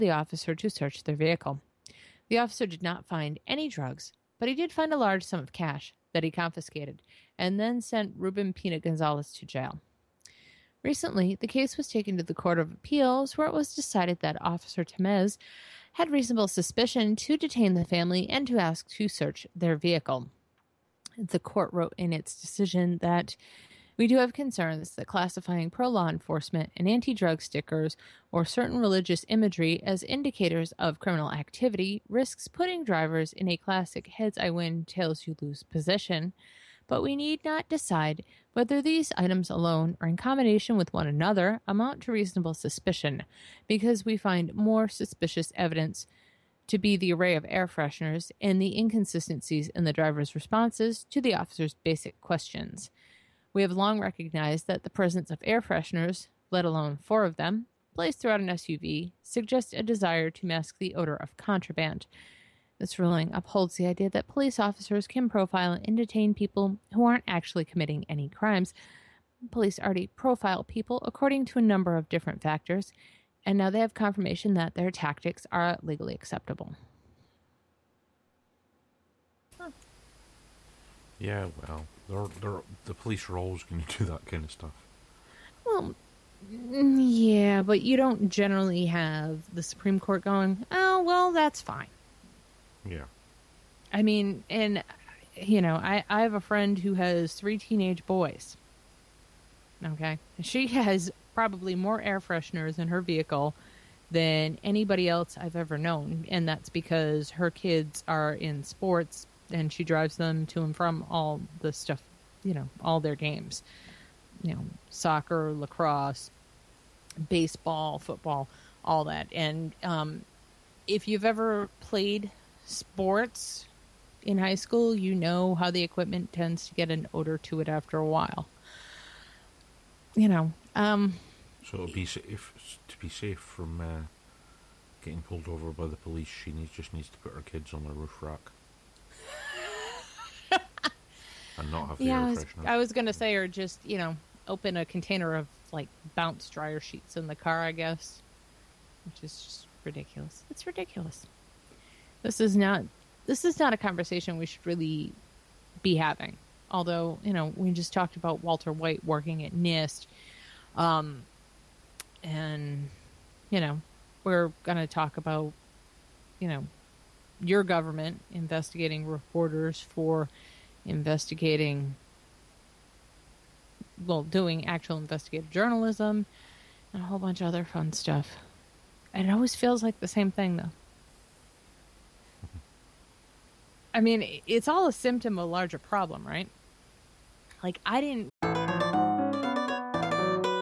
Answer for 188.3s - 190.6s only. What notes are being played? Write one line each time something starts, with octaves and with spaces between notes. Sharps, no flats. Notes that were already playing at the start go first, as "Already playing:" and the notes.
A1 A4
B4
F3 C#5
D5
G#2 F#5
C#4
D5
B3 F5
D5
B3 C#5
A1 D5
F5
D5
F#3
B4